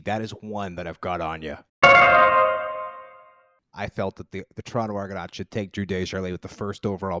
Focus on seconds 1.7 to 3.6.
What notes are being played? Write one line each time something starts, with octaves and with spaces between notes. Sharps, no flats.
C#5 F5
F5
C5 D#5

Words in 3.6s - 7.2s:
I felt that the, the Toronto Argonauts should take Drew Desjardins with the first overall